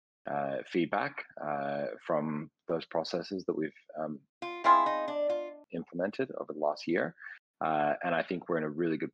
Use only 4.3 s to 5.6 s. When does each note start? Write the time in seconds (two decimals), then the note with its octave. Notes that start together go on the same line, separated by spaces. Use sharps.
4.42 F4
4.64 G#3 C4 E4 F4 G#4
4.86 D#4
5.08 D4
5.30 F4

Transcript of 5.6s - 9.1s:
implemented over the last year. Uh, and I think we're in a really good